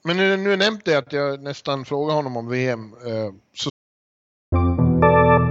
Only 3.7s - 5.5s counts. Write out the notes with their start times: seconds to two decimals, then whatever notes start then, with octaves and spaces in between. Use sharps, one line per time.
4.52 F2 C4 D6
4.78 E2 B2 E3
5.02 A4 D5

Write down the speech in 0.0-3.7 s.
men nu, nu nämnde jag att jag nästan frågade honom om VM. Eh, så